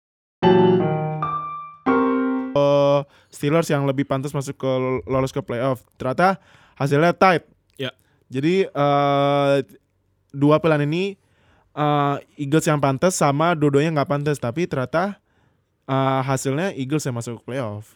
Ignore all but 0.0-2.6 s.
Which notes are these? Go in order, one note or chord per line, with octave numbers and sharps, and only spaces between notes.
A#2 E3 F#3 G4 A5 F#7
D#3
D6
C4 G4 A#4 C#6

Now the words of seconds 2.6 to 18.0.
Steelers yang lebih pantas masuk ke lolos ke playoff. Ternyata hasilnya tight. Ya. Jadi eh dua pilihan ini eh, Eagles yang pantas sama dua-duanya nggak pantas tapi ternyata eh, hasilnya Eagles yang masuk playoff